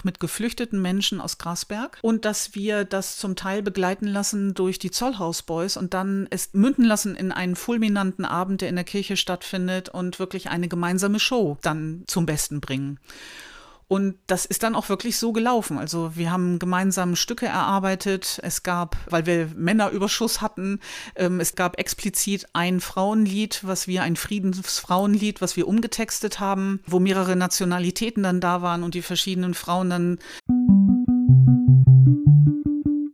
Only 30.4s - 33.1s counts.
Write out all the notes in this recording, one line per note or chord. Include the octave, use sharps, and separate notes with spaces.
B3
G3
B3
B3
C3
B3
C3
C3
D4
D3
D4
D4
D4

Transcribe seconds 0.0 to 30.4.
mit geflüchteten Menschen aus Grasberg und dass wir das zum Teil begleiten lassen durch die Zollhaus Boys und dann es münden lassen in einen fulminanten Abend, der in der Kirche stattfindet und wirklich eine gemeinsame Show dann zum Besten bringen. Mm-hmm. Und das ist dann auch wirklich so gelaufen. Also wir haben gemeinsam Stücke erarbeitet. Es gab, weil wir Männerüberschuss hatten, ähm, es gab explizit ein Frauenlied, was wir, ein Friedensfrauenlied, was wir umgetextet haben, wo mehrere Nationalitäten dann da waren und die verschiedenen Frauen dann